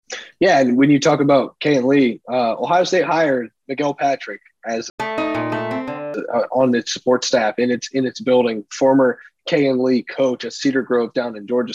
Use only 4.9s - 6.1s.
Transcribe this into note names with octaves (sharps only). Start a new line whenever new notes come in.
A3
D#4
A#2
A3
C4
D3